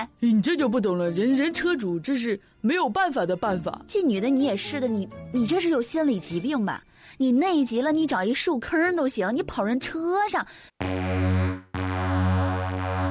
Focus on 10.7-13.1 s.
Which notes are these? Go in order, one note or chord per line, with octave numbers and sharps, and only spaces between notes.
F#2
F#2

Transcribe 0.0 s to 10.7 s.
你这就不懂了，人人车主这是没有办法的办法。这女的你也是的，你你这是有心理疾病吧？你内急了，你找一树坑都行，你跑人车上。